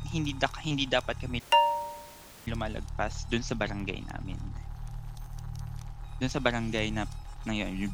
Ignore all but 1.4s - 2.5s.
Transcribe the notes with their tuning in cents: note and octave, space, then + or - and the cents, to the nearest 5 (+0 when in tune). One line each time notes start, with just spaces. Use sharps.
D5 +0 A#5 +0